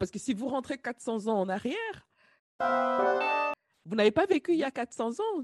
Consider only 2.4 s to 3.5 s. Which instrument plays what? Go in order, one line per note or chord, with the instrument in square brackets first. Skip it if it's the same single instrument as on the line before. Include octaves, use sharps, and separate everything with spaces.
[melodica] B3 B4 E5 [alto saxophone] C5 [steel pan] F5 G5
[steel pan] G4 D5 F#5
[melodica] D4 D#5 [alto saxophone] A5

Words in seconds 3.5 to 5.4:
vous n'avez pas vécu il y a 400 ans.